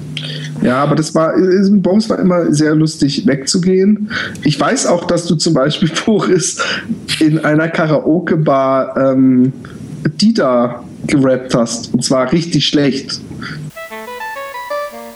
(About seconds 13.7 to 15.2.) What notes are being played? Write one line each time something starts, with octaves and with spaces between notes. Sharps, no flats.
E5
A3
B4
A5
C#5
B5
D5
A#3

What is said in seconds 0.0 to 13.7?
ja, aber das war, Boris war immer sehr lustig wegzugehen. Ich weiß auch, dass du zum Beispiel, Boris, in einer Karaoke-Bar ähm, Dieter gerappt hast. Und zwar richtig schlecht.